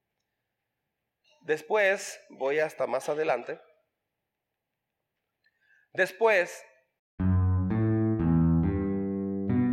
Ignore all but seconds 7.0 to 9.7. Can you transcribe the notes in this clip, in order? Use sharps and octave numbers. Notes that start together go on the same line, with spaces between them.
F#2
A2
E2
G2
B2